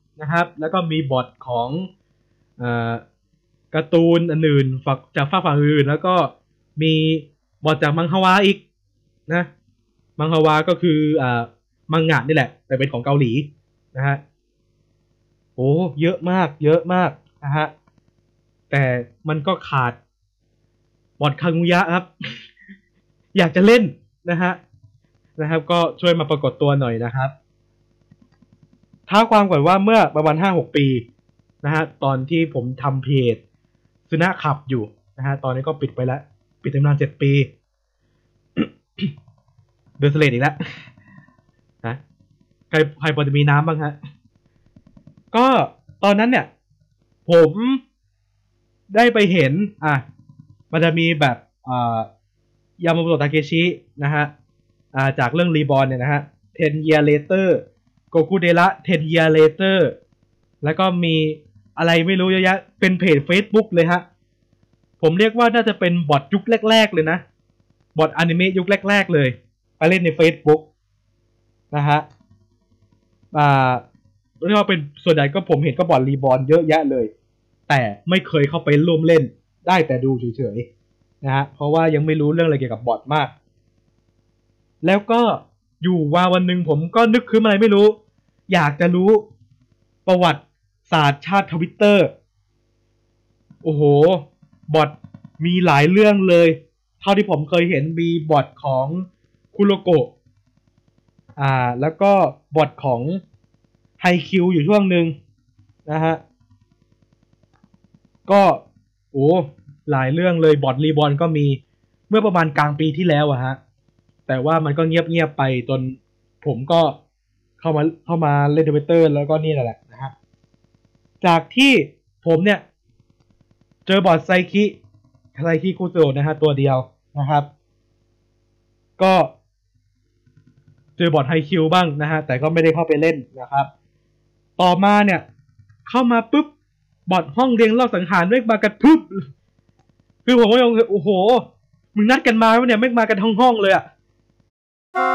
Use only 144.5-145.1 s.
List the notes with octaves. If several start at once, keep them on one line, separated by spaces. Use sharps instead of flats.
C4 F#4 F5